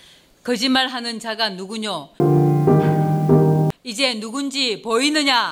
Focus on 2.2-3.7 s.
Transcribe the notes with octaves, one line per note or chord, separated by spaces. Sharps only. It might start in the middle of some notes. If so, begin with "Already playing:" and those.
Already playing: D3 F3 A#3 F4 G4
D#3 G3 A#3 G4
D#3 G3 A#3 G4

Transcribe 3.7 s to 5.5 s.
이제 누군지 보이느냐?